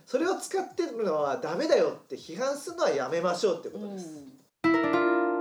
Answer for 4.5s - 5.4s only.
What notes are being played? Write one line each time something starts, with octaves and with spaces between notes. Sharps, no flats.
E4
A#4
D4
F4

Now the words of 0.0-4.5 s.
それを使ってるのはダメだよって批判するのはやめましょうってこうんとです。